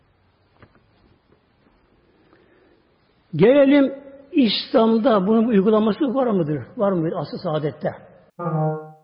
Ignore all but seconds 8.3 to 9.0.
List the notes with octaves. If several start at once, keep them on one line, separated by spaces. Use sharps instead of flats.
F3
E3
D#3